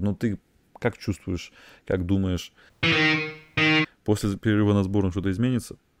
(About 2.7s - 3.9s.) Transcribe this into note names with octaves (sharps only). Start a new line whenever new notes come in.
E3
D#3
D#3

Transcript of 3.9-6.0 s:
после перерыва на сборную что-то изменится?